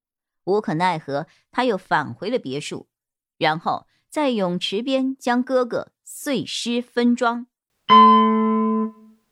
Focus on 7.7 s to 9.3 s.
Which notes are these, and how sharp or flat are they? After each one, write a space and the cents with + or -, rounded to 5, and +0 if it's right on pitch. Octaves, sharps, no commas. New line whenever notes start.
A3 +0 C6 -35